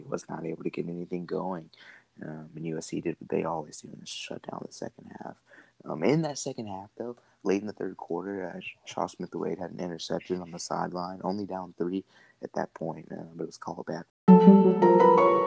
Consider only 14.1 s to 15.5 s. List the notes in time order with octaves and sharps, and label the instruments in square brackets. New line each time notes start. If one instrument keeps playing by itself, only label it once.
[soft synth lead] F#3 [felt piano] A4 A5
[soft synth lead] G3
F#3
[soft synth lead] F3 [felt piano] A#4 A#5
[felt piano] B4 B5
C#5 C#6